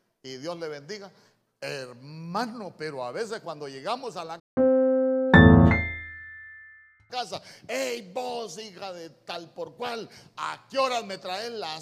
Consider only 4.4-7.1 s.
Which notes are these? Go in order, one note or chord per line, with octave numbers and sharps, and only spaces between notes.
C4
G1 E2 A2 A6
C7